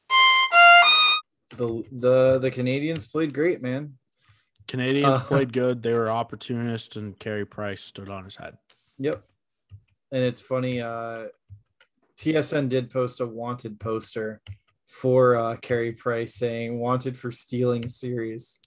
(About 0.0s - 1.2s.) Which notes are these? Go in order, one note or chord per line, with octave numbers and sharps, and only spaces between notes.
C6
F5
D#6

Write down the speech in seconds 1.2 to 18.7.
the the the canadiens played great man Canadiens Uh, played good; they were opportunists, and Carey Price stood on his head. Yep. And it's funny, uh TSN did post a wanted poster for uh Carey Price saying wanted for stealing series.